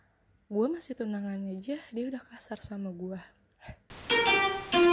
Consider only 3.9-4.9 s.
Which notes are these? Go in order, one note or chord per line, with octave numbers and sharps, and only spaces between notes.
A#4
G4
F4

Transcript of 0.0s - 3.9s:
gue masih tunangannya aja dia udah kasar sama gue